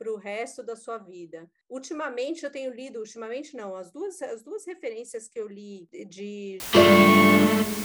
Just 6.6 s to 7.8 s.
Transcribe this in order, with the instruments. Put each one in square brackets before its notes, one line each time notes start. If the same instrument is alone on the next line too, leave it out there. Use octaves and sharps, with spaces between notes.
[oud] E2 G2 C#3 [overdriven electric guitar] G#3 A3 [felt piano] F4 D5 [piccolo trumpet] C#6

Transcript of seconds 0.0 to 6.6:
para o resto da sua vida. Ultimamente eu tenho lido, ultimamente não, as duas, as duas referências que eu li de